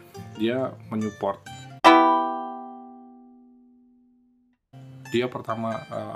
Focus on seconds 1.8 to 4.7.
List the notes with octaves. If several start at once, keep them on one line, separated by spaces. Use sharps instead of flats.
B3 E4 G4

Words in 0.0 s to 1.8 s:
dia menyupport.